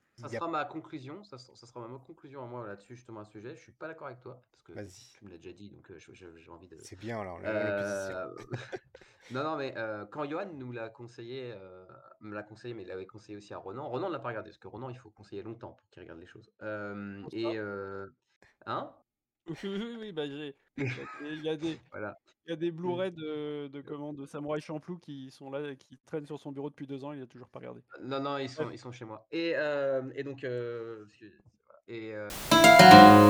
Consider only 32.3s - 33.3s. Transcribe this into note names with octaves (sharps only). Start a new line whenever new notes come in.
E4
F5
F#3
G#2